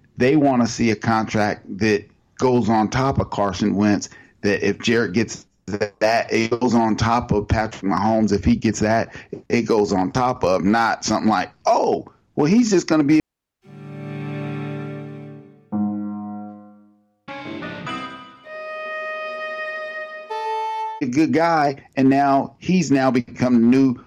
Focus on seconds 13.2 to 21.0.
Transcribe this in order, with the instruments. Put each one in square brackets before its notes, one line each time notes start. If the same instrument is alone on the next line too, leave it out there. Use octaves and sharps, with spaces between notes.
[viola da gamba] A2 D3 G3
[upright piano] G#2
[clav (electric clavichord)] C#4 C#5 [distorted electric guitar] D4 C6
[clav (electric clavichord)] G1 [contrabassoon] A2
[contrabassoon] A#1 [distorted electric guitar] G#2 F3 [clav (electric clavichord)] D4 D#5
[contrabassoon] C2 [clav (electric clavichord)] B3 E4 [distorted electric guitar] C4 [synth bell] D#6 F#7
[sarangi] D#5
[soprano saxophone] A4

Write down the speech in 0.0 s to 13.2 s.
they want to see a contract that goes on top of Carson Wentz. That if Jared gets that, it goes on top of Patrick Mahomes. If he gets that, it goes on top of not something like, oh, well, he's just going to be